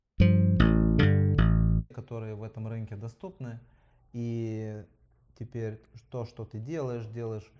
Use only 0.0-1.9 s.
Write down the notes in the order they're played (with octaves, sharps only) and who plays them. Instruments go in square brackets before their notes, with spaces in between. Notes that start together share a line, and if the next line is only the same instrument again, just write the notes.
[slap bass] G2 F3
A1
G2 D3
A1